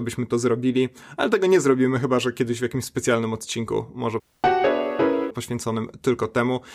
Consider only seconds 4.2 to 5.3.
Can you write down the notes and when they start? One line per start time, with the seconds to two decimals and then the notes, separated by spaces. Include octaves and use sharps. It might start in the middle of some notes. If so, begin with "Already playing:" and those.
4.44 F#4 G4 F#5 A5
4.63 B3 D4 G#4 B4 C#5 E5
4.99 C#4 E4 G#4 A#4 B4